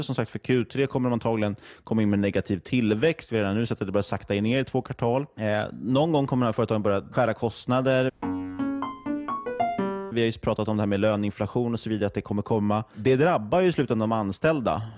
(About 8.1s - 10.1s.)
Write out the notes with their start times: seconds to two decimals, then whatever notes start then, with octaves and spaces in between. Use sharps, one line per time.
8.22 F#2
8.59 C#4
8.82 C6
9.06 D4
9.28 C#6
9.46 B4
9.60 F5
9.78 G3